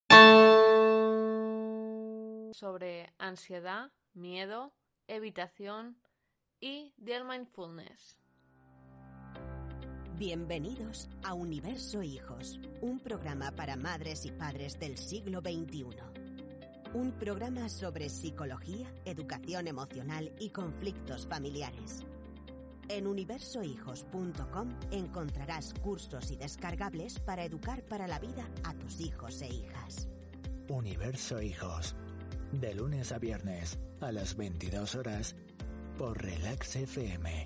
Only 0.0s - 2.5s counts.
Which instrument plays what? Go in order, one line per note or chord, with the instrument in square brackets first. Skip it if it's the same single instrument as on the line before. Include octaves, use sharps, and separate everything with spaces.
[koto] A3 A5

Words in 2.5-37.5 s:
sobre ansiedad, miedo, evitación y del mindfulness. Bienvenidos a Universo Hijos, un programa para madres y padres del siglo XXI. Un programa sobre psicología, educación emocional y conflictos familiares. En universohijos.com encontrarás cursos y descargables para educar para la vida a tus hijos e hijas. Universo Hijos. De lunes a viernes a las 22 horas por Relax FM.